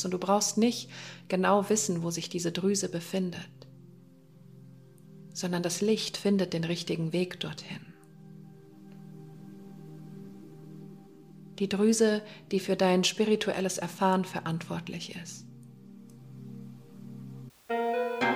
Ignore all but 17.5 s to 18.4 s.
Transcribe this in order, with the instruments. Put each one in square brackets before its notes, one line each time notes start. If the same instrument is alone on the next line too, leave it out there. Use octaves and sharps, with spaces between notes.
[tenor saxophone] A#3
B4
[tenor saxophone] B2 [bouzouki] A#3 C4